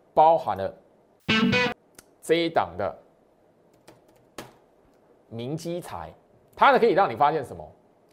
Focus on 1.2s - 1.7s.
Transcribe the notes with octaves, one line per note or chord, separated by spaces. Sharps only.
A3
B3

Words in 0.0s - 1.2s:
包含了